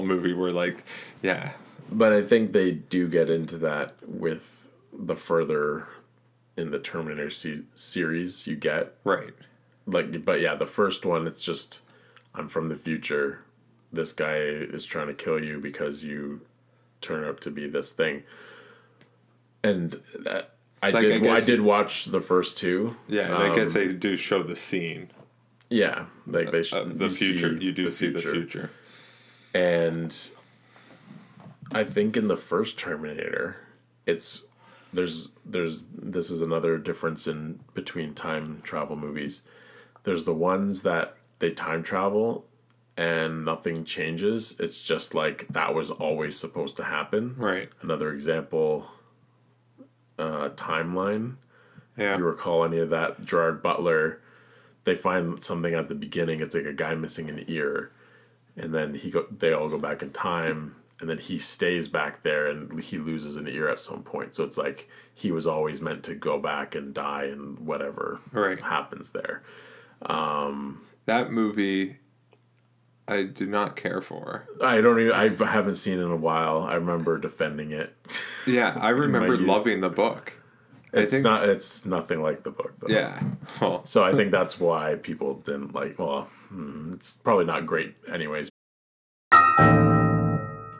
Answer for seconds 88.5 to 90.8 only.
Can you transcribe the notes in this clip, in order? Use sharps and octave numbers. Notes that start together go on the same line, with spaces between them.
D#6 E6 A#6
A1 D#2 G5